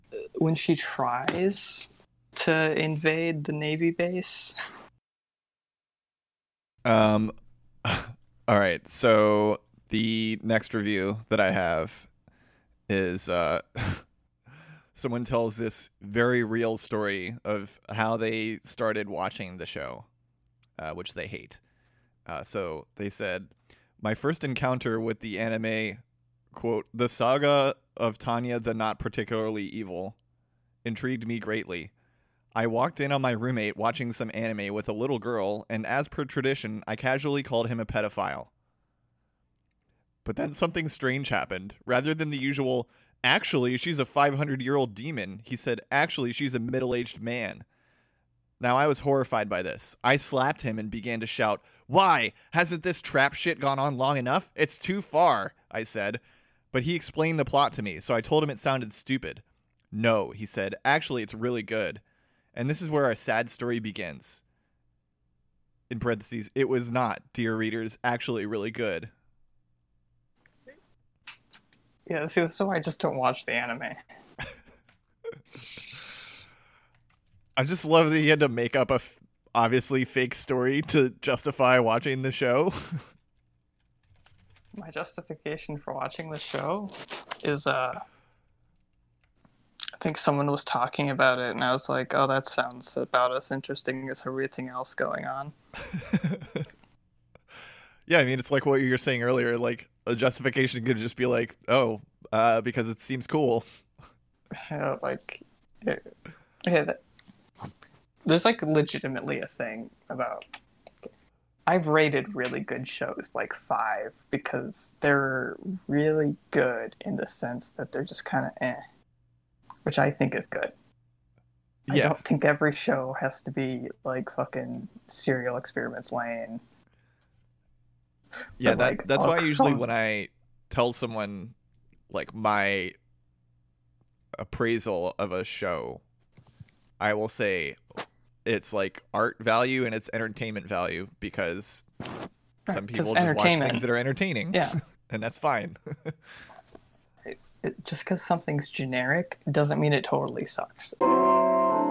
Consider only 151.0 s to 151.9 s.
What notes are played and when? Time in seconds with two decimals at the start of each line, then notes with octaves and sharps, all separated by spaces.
151.01 F#3 C4 E4 C5
151.69 A3 D4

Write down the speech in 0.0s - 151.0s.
when she tries to invade the Navy base, Um, all right. So the next review that I have is uh, someone tells this very real story of how they started watching the show, uh, which they hate. Uh, so they said, "My first encounter with the anime, quote, the saga of Tanya the not particularly evil, intrigued me greatly." I walked in on my roommate watching some anime with a little girl, and as per tradition, I casually called him a pedophile. But then something strange happened. Rather than the usual, actually, she's a 500 year old demon, he said, actually, she's a middle aged man. Now, I was horrified by this. I slapped him and began to shout, Why? Hasn't this trap shit gone on long enough? It's too far, I said. But he explained the plot to me, so I told him it sounded stupid. No, he said, actually, it's really good. And this is where our sad story begins. In parentheses, it was not, dear readers, actually really good. yeah, see, so I just don't watch the anime. I just love that he had to make up a f- obviously fake story to justify watching the show. my justification for watching the show is uh I think someone was talking about it and I was like, "Oh, that sounds about as interesting as everything else going on." yeah, I mean, it's like what you were saying earlier. Like, a justification could just be like, oh, uh, because it seems cool. Know, like it, okay, that, there's like legitimately a thing about I've rated really good shows like 5 because they're really good in the sense that they're just kind of eh, which I think is good. Yeah. I don't think every show has to be like fucking Serial Experiments Lain. Yeah, But, that like, that's oh, why usually when I tell someone like my appraisal of a show, I will say it's like art value and it's entertainment value because some people just watch things that are entertaining. Yeah. and that's fine. it, just because something's generic doesn't mean it totally sucks.